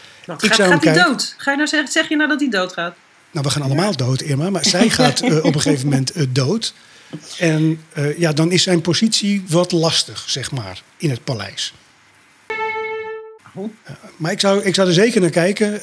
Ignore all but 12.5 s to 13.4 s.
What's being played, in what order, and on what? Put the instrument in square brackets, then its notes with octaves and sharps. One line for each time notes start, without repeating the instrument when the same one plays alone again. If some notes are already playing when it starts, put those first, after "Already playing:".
Already playing: [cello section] A4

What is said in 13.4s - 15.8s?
Maar ik zou, ik zou er zeker naar kijken.